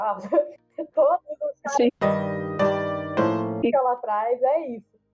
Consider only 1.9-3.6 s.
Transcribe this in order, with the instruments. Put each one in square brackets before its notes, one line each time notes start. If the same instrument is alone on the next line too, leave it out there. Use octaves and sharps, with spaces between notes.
[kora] G2 D#3 G3 [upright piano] D#5
[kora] G2 D#3 G3 [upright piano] D5
[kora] A2 F3 A#3 C#4 [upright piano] C5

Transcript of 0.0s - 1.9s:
alta. Todos os casos Sim.